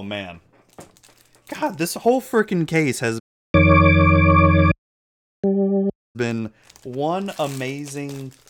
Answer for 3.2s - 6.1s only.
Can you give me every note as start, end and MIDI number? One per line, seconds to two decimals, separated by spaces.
3.54 4.71 41
3.54 4.71 51
3.54 4.71 73
3.54 4.71 86
5.44 5.89 55